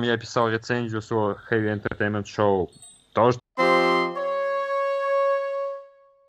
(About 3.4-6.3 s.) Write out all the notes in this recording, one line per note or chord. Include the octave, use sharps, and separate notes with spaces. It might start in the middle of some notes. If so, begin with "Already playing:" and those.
F3 C4 G4 D#5 C6
C#5